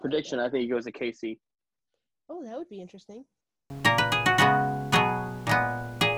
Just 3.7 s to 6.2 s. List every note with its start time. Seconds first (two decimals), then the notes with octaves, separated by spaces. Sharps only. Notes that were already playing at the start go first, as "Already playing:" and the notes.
Already playing: C#3
3.85 A#2 A#3 A#4
3.98 B4
4.12 G#4
4.26 F#4
4.38 C#3 G#3 B3 F#4
4.92 B2 F#3 B3 G#4
5.47 A#2 G#3 B3
6.01 A#2 G#4